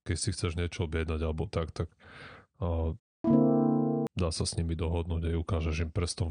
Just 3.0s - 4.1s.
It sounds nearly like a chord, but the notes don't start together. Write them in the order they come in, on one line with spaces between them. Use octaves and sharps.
E4 A#3 D3 C4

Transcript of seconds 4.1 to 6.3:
dá sa s nimi dohodnúť, aj ukážeš im prstom